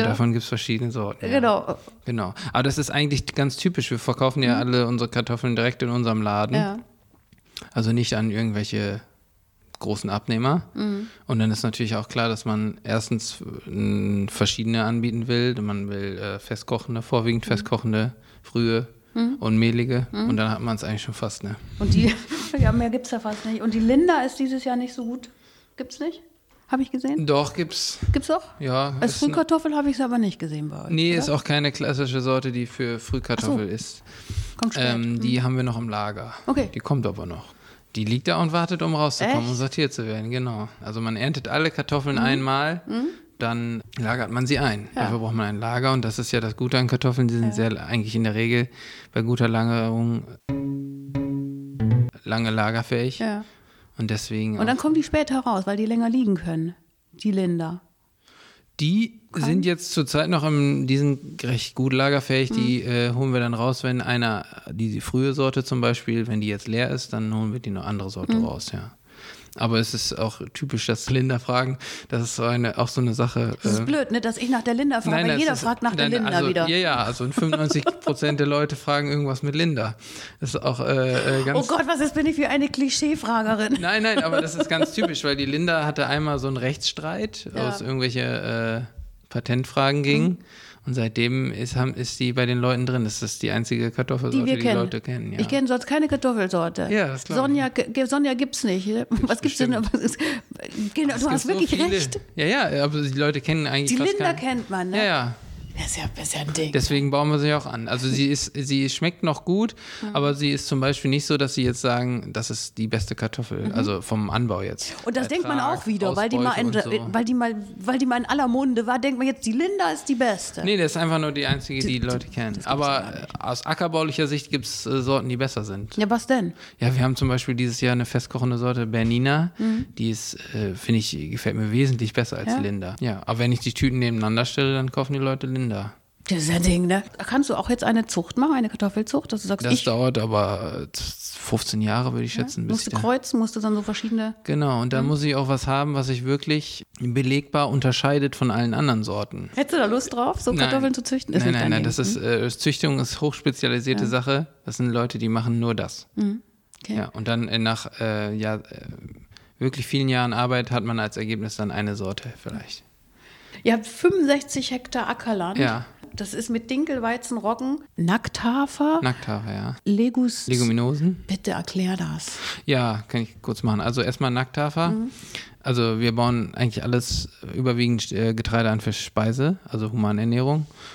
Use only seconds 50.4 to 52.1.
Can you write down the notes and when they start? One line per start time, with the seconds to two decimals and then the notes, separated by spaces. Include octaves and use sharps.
50.49 C#3
51.15 C#3
51.80 A2
51.91 B2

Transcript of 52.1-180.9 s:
lange lagerfähig. Ja. Und deswegen. Und dann kommen die später raus, weil die länger liegen können. Die Linder. Die Kann. sind jetzt zurzeit noch im, die sind recht gut lagerfähig. Mhm. Die äh, holen wir dann raus, wenn einer, die frühe Sorte zum Beispiel, wenn die jetzt leer ist, dann holen wir die eine andere Sorte mhm. raus, ja. Aber es ist auch typisch, dass Linda fragen. Das ist so eine, auch so eine Sache. Das ist äh, blöd, ne, dass ich nach der Linda frage. Nein, jeder ist, fragt nach der Linda also, wieder. Ja, ja, also 95 Prozent der Leute fragen irgendwas mit Linda. Das ist auch äh, äh, ganz. Oh Gott, was ist, bin ich für eine Klischeefragerin? Nein, nein, aber das ist ganz typisch, weil die Linda hatte einmal so einen Rechtsstreit ja. aus irgendwelche äh, Patentfragen ging. Mhm. Und seitdem ist, haben, ist die bei den Leuten drin. Das ist die einzige Kartoffelsorte, die, wir die kennen. Leute kennen. Ja. Ich kenne sonst keine Kartoffelsorte. Ja, das Sonja, g- Sonja gibt's nicht. Was gibt's denn? Was ist, genau, Es du hast so wirklich viele. recht. Ja, ja, aber die Leute kennen eigentlich Die Linda kennt man, ne? Ja, ja. Das ist ja, das ist ja ein Ding. Deswegen bauen wir sie auch an. Also sie ist, sie schmeckt noch gut, aber sie ist zum Beispiel nicht so, dass sie jetzt sagen, das ist die beste Kartoffel, also vom Anbau jetzt. Mhm. und das denkt man Ertrag, auch wieder, weil die, mal in, so. weil, die mal, weil die mal in aller Munde war, denkt man jetzt, die Linda ist die Beste. Nee, das ist einfach nur die einzige, die die Leute kennen. Aber äh, aus ackerbaulicher Sicht gibt es äh, Sorten, die besser sind. Ja, was denn? Ja, wir haben zum Beispiel dieses Jahr eine festkochende Sorte Bernina. Die ist, äh, finde ich, gefällt mir wesentlich besser als Mhm. Ja? Linda. Ja, aber wenn ich die Tüten nebeneinander stelle, dann kaufen die Leute Linda. Das ist ja ein Ding, ne? Kannst du auch jetzt eine Zucht machen, eine Kartoffelzucht, dass du sagst, Das ich dauert aber äh, 15 Jahre, würde ich schätzen. bis musst du kreuzen, musst du dann so verschiedene. Genau, und da Mhm. muss ich auch was haben, was sich wirklich belegbar unterscheidet von allen anderen Sorten. Hättest du da Lust drauf, so Kartoffeln zu züchten? nein, nicht nein, nein, Ding, das ist, hm? äh, Züchtung ist hochspezialisierte Sache. Das sind Leute, die machen nur das. Okay. Ja, und dann äh, nach äh, ja, äh, wirklich vielen Jahren Arbeit hat man als Ergebnis dann eine Sorte vielleicht. Ihr habt 65 Hektar Ackerland. Ja. Das ist mit Dinkel, Weizen, Roggen, Nackthafer, Nackthafer, ja. Legus. Leguminosen? Bitte erklär das. Ja, kann ich kurz machen. Also erstmal Nackthafer. Mhm. Also wir bauen eigentlich alles überwiegend äh, Getreide an für Speise, also Humanernährung.